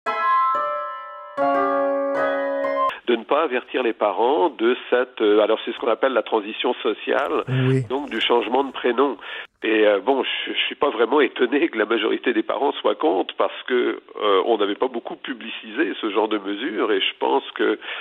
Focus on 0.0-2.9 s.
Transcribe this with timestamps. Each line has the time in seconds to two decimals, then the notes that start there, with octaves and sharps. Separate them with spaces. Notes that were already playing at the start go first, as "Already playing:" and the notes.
0.06 E5 G#5 B5 C6
0.55 D5
1.37 C#4 F5
1.54 G4
2.15 B4 D#5 G#5
2.64 C6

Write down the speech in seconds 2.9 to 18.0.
de ne pas avertir les parents de cette euh, alors c'est ce qu'on appelle la transition sociale, oui. donc du changement de prénom. Et euh, bon, je, je suis pas vraiment étonné que la majorité des parents soient contre parce que euh, on n'avait pas beaucoup publicisé ce genre de mesures et je pense que